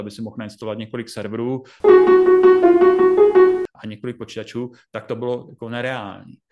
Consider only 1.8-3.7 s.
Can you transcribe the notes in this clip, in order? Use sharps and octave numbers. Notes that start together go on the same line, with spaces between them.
G#4
F#4
F#4
F#4
F#4
F4
F#4
F#4
G#4
F#4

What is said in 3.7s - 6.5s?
a několik počítačů, tak to bylo jako nereální.